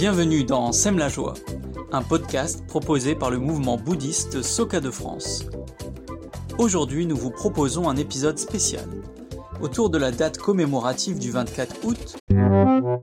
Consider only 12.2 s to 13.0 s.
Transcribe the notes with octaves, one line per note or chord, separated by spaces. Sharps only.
G2 B2
G3
C4
B2